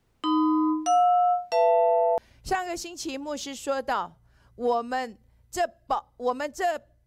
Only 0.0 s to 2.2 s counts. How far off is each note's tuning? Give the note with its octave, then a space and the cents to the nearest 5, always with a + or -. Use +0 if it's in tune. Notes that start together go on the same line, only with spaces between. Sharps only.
D#4 +0 B5 +35
F5 +40 E6 +0
B4 +0 E5 +35 A5 +5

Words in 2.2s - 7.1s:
上个星期牧师说到，我们这宝，我们这。